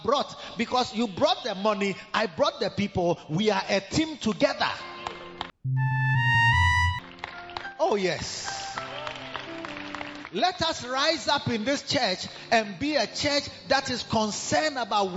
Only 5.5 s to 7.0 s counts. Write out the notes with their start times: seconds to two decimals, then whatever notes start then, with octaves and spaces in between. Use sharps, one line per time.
5.65 C3
5.78 A5
5.91 C3
6.15 B2 A#5
6.35 A#2
6.52 F2 B5
6.71 F2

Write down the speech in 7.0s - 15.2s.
Oh, yes. Let us rise up in this church and be a church that is concerned about